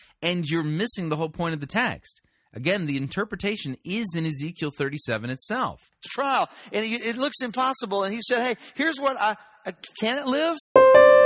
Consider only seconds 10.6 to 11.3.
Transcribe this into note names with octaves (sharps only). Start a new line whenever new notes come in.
C5
D5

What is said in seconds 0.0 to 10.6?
and you're missing the whole point of the text. Again, the interpretation is in Ezekiel 37 itself. Trial, and it looks impossible. And he said, Hey, here's what I can it live?